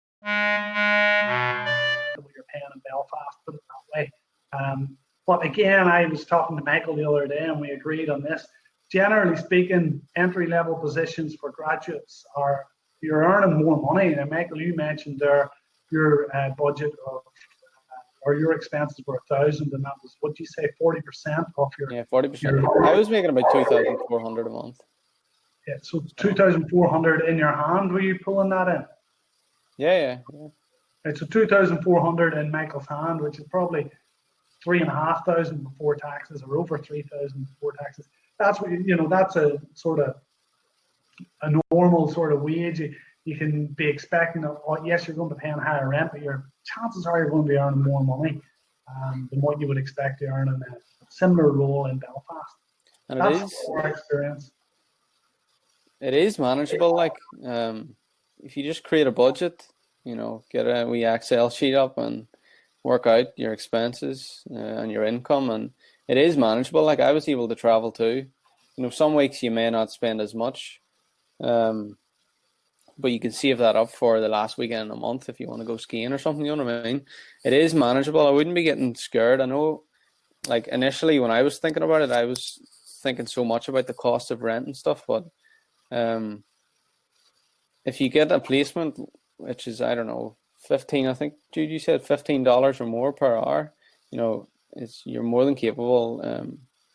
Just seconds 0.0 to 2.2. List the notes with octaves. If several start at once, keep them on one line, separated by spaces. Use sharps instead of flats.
G#3
G#3
B2
D5